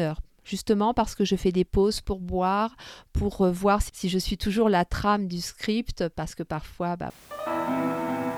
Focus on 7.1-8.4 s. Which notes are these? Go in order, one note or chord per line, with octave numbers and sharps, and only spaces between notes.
D5
D#5
E2 E4 E5
C3 E3
E2
C3 E3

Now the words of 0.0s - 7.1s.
heure justement parce que je fais des pauses pour boire, pour euh, voir si je suis toujours la trame du script, parce que parfois, bah